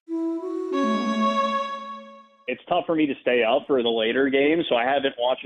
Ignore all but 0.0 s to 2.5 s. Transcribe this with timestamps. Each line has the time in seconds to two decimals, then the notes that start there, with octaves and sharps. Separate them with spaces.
0.08 E4
0.41 F#4
0.73 C#4 C#5
0.84 A3
0.94 G#3
1.00 B3
1.05 A3